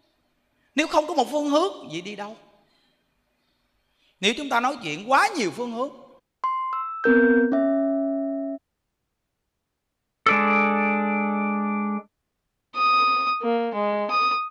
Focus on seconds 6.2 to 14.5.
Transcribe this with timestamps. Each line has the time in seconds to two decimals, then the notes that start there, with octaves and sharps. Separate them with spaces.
6.44 C6
6.73 E6
7.04 B3 C4 A#4 G6
7.52 C#4 E5
10.26 G#3 D4 A4
12.76 D#6
13.42 A#3
13.75 G#3
14.11 D#6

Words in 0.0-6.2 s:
Nếu không có một phương hướng, vậy đi đâu? Nếu chúng ta nói chuyện quá nhiều phương hướng